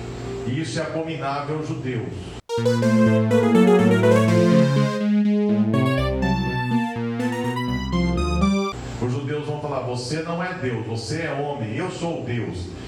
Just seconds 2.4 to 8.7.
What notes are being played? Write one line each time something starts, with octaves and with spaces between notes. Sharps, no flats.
A#4
A#2
B4
A3 C5
A2
A#3 B4
G#4
F#3 A4
G#4
A2 A4
A#4
A3 B4
C5
C#5
F3 C5
C#3
G#3
G#3
G#3
A2
C3 C#5
C#5
C2 D5
F#3 A5
B2
A#3
A#2
B3 A5
A#5
B2 A#5
B5
C2 B5
F3 C6
D2 D#6
G3 D6